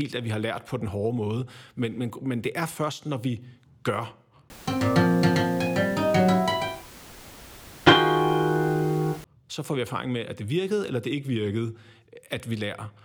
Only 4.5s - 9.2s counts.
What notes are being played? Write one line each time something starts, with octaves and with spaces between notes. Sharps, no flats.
C4
A#2
F3
F3
F3
G#5
G3
D#4
F#3
E4
B5
G5
D#3 F4 F#4 G#4 G5 C6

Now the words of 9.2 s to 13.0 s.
så får vi erfaring med, at det virkede, eller det ikke virkede, at vi lærer.